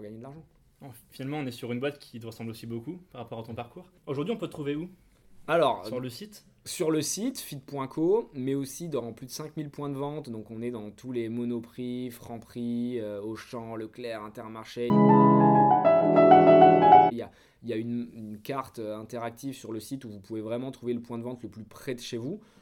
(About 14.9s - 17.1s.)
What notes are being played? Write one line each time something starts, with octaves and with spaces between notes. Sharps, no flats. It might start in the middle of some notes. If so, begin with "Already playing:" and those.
Already playing: C#3 E3 G#3 B5
A5
G#5
G#5
F#5
E5
E3 G#3 D4 F#4 E5
E5
F#5
E5
F#5
G#5
F#5